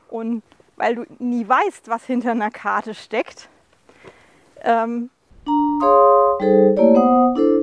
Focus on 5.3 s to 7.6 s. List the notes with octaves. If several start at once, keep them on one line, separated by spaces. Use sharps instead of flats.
D4 A#5
G#4 C#5 F5 C6 D#6
G3 D#4 G#4 A4 C5
A3 A#3 E4 G4 C#5 D5
B3 C5 F#5 D#6
D4 E4 A4 C5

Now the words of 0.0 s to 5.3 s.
Und weil du nie weißt, was hinter einer Karte steckt, ähm,